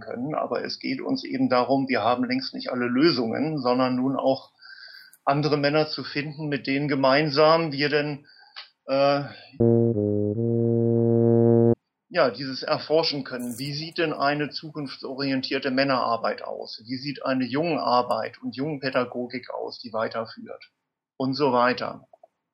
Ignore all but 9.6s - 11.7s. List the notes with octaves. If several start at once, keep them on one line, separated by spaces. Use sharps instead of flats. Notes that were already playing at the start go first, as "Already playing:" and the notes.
Already playing: A#2
G#2
A#2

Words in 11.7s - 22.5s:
ja, dieses erforschen können. Wie sieht denn eine zukunftsorientierte Männerarbeit aus? Wie sieht eine Jungenarbeit und Jungenpädagogik aus, die weiterführt? Und so weiter.